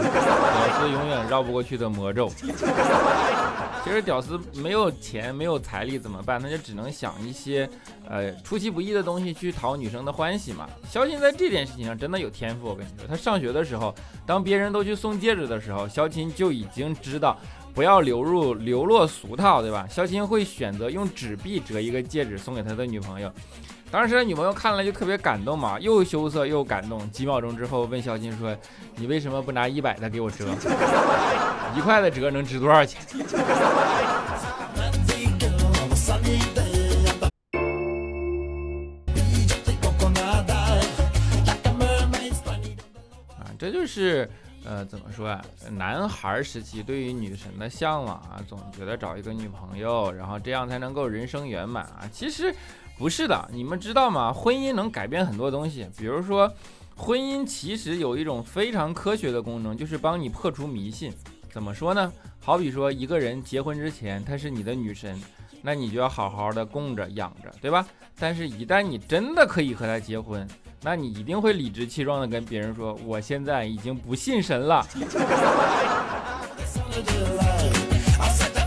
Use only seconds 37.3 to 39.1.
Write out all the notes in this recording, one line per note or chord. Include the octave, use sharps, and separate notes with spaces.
D2 F4 C#7 E7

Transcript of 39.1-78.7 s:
啊，这就是呃怎么说啊？男孩时期对于女神的向往啊，总觉得找一个女朋友，然后这样才能够人生圆满啊。其实。不是的，你们知道吗？婚姻能改变很多东西，比如说，婚姻其实有一种非常科学的功能，就是帮你破除迷信。怎么说呢？好比说，一个人结婚之前，她是你的女神，那你就要好好的供着养着，对吧？但是，一旦你真的可以和她结婚，那你一定会理直气壮的跟别人说，我现在已经不信神了。